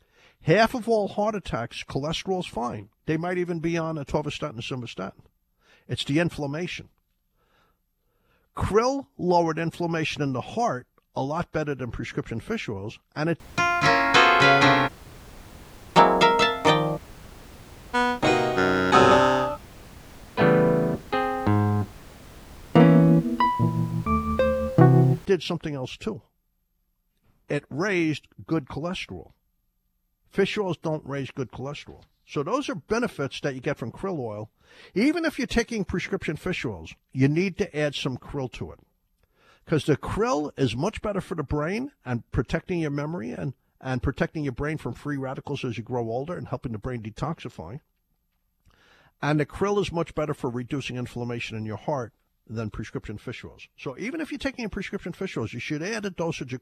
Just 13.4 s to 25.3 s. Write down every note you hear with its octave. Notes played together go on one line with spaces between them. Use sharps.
F4
A#3 C#4 E4 F4
B3 F4 F#4 G#4 A4 C5
C#3 B4 F5
C3 A3 C#4 D4 F4 A#4
F#3 G#3 A#3 C4 E4
A#4 E5 F5
E5 F5 A5
D#3 F3 D5 D#5 G5
B3
C3 A#3 D#4 F#4 B4
F#2
B1 G2 C3 F#4 G#5 D#6 E6
D4
C#3 E3 G3 A3 B3 B4
C4 G#4
G#2
E3 A#3 B3 C#4 E4
B5
A#2 E3
D#2 A3 D6
C5
C3 E3 F#4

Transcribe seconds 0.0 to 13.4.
Half of all heart attacks, cholesterol's fine. They might even be on atorvastatin and simvastatin. It's the inflammation. Krill lowered inflammation in the heart a lot better than prescription fish oils, and it